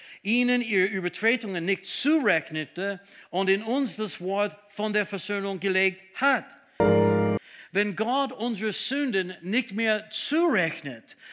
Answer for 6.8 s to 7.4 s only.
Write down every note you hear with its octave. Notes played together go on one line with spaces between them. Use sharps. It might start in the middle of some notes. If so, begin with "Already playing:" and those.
Already playing: G#2 F3 G#3 A#4 D5 F5